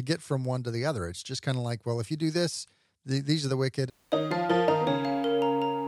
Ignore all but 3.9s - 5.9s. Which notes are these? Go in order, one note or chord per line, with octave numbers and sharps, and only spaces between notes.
D#3 D#4 C#5
F3 F4 F5
F3 F4 A#4
D#3 D#4 A#5
B3
C#3 C#4 C#5
F5
A#4
A#5
A#5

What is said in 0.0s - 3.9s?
get from one to the other. It's just kind of like, well, if you do this, the, these are the wicked,